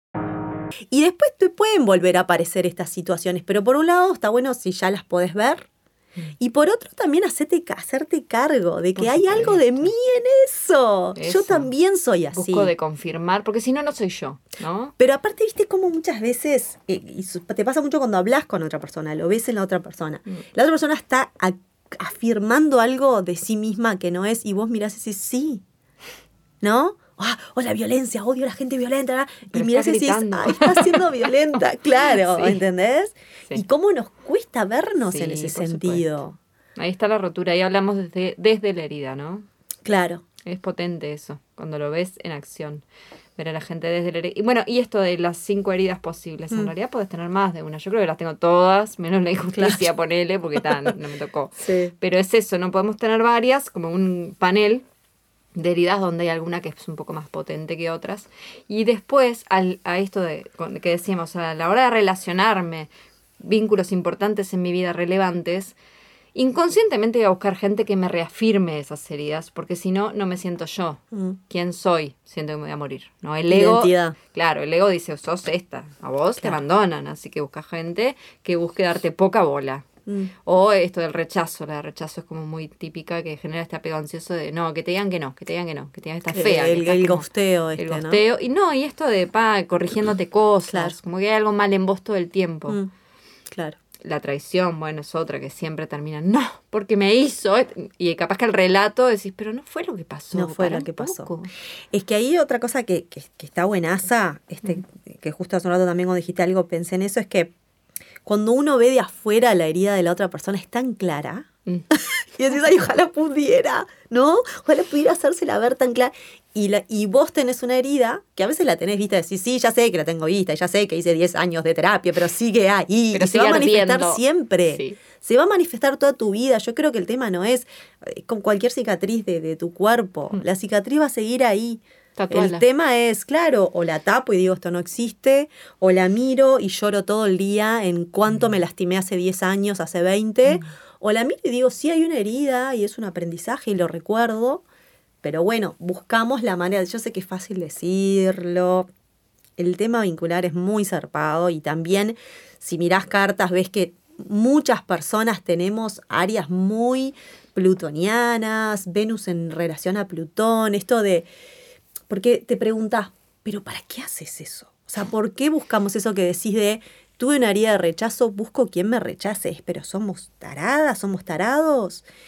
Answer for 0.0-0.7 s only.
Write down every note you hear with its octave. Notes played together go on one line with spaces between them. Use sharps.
A#1 G#2 D#3
D#3